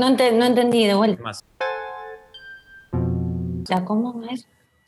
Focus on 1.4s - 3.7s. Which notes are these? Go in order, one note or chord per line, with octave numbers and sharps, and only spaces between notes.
A4 C5 F#5 G#5 A6
G6
F2 B2 F3